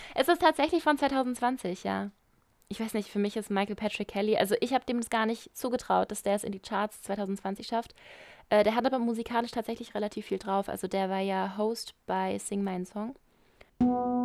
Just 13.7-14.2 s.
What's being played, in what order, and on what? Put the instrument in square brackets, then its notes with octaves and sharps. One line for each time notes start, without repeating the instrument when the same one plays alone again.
[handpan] B3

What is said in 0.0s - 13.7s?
Es ist tatsächlich von 2020, ja. Ich weiß nicht, für mich ist Michael Patrick Kelly, also ich habe dem das gar nicht zugetraut, dass der es in die Charts 2020 schafft. Äh, der hat aber musikalisch tatsächlich relativ viel drauf. Also der war ja Host bei Sing Mein Song.